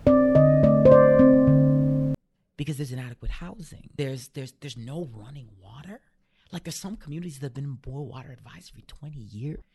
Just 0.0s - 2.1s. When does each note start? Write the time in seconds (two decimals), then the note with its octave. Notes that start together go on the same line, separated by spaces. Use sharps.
0.07 C4 D5
0.35 D3 D#5
0.63 A3 D5
0.85 C5
0.91 D3 D5
1.19 C4
1.47 D3